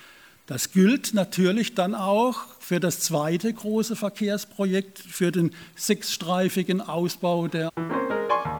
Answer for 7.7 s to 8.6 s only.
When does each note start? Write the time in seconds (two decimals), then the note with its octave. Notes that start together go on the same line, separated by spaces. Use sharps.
7.77 E3
7.89 A#3 C4 C#4 C5
8.10 G#3 A#4
8.29 D5 G#5 C6 C#6
8.45 D#2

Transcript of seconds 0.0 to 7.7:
Das gilt natürlich dann auch für das zweite große Verkehrsprojekt, für den sechsstreifigen Ausbau der